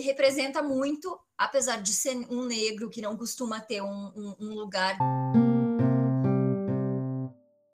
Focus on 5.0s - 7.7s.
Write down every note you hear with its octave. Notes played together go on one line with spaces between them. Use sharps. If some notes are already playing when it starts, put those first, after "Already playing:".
Already playing: C3 A5
A#3
C3
G3
C3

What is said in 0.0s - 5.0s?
representa muito, apesar de ser um negro que não costuma ter um, um, um, lugar